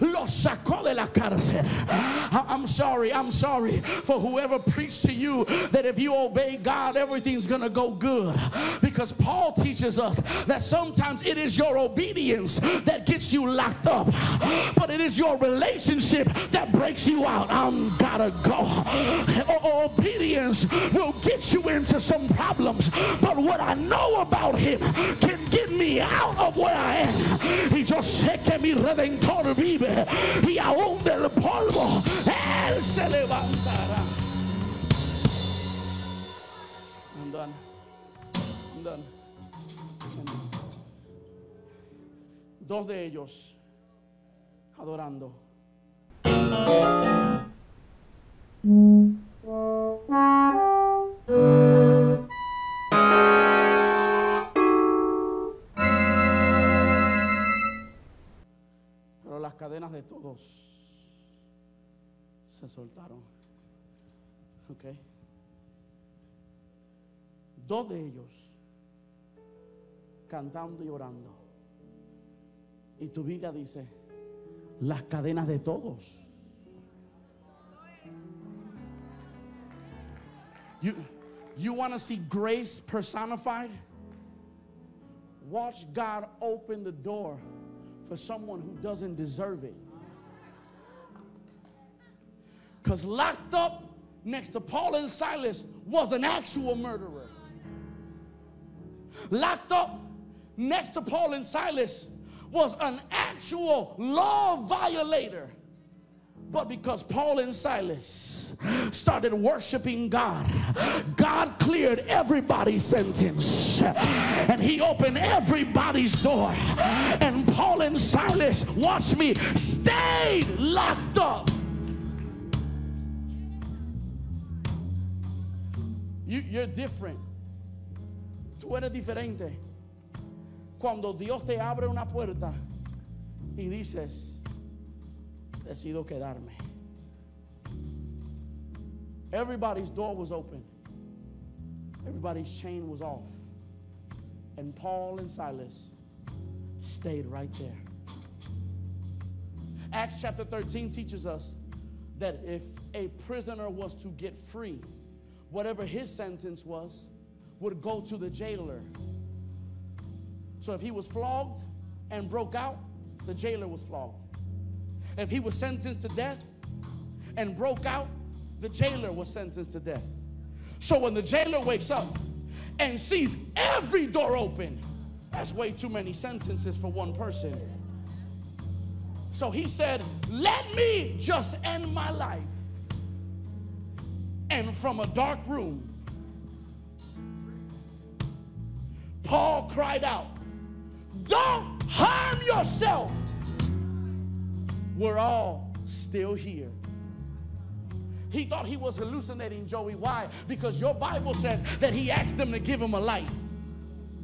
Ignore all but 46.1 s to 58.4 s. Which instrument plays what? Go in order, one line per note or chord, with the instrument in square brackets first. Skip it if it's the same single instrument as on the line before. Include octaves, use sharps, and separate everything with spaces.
[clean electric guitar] E2 F#3 A#3 [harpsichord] A#2 C#3
[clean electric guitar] A3
[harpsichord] E3 [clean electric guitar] F3 D4
[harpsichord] G#4 F5
A1 D#5 G#5
[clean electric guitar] C2
[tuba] G#3
[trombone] A3
C#4
G4
[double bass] D3 B3
[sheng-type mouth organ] B5
[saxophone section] B2 G3 C#4 [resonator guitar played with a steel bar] G#3
[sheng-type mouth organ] F#4 A4 G5 [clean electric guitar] G#4 D#5
[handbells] D#4 F#4 G4 A4
[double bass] F2 [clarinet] G#3 [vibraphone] A3 C#5 [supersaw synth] E6 B6 C7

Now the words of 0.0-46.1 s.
los sacó de la cárcel. I'm sorry, I'm sorry for whoever preached to you that if you obey God, everything's gonna go good. Because Paul teaches us that sometimes it is your obedience that gets you locked up, but it is your relationship that breaks you out. I'm gotta go. Obedience will get you into some problems, but what I know about Him can get me out of where I am. Y yo sé que mi redentor vive y aún del polvo Él se levantará. I'm done. Dos de ellos adorando,